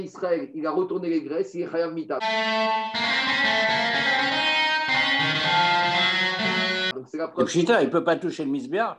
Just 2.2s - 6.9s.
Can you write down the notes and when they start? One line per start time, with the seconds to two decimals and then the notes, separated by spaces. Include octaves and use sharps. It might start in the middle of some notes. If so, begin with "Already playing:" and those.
Already playing: A3
2.95 A#3
3.04 C#4
3.11 C4
3.27 C#4
3.44 A3
3.70 A#3
3.95 C#4
4.06 C4
4.19 C#4
4.32 D#4
4.89 C4
4.94 C#4
5.20 D#3
5.35 D#3
5.44 F3
5.83 F3
5.94 F#3
6.39 A3
6.44 F#3